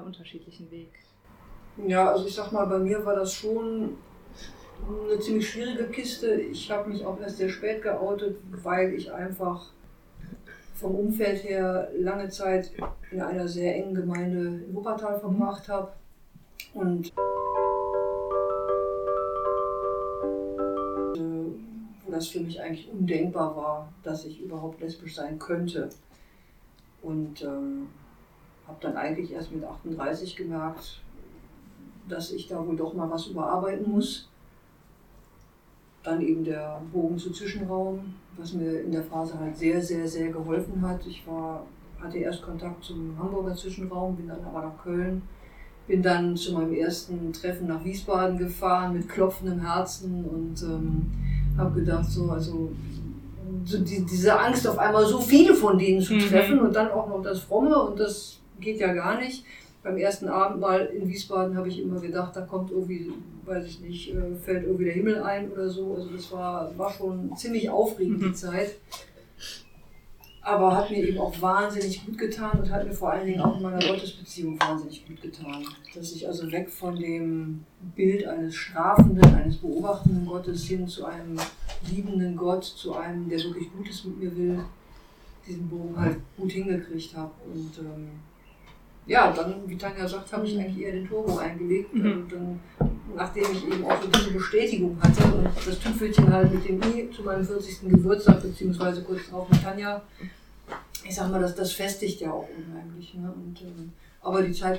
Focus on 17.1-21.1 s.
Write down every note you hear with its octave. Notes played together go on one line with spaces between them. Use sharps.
G4 B4 D5 B5
C6
B5
G4 B4 D5 A5
B5
G4 B4 D5
G4 B4 D5 D6
E6
G4 B4 D5 D6
G4 B4 D5 D6
E6
D6
G4 B4 D5 C6
D6
G4 B4 D5 D6
D6
D4 G4 B4 D5
D4 G4 B4 D5 E6
D6
D4 G4 B4